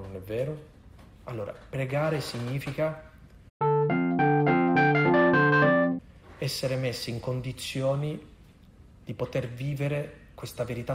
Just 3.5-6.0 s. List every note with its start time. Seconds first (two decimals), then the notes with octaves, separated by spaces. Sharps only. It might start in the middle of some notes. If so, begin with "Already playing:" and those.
3.61 D3 A4
3.89 F3 C4 F5
4.18 D3 G5
4.47 F3 C4 F5
4.76 D3 G5
4.95 F5
5.05 F3 C4
5.14 D5
5.33 D3 C5
5.52 C5
5.62 F3 C4 D5